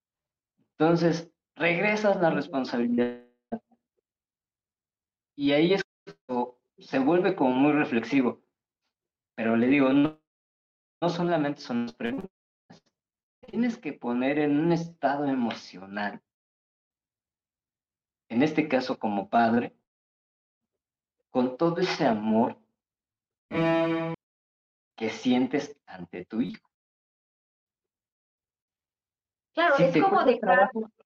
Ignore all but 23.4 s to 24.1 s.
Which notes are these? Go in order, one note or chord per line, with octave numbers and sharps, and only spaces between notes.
E3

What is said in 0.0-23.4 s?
Entonces, regresas la responsabilidad. Y ahí es cuando se vuelve como muy reflexivo. Pero le digo, no, no solamente son las preguntas, tienes que poner en un estado emocional en este caso como padre, con todo ese amor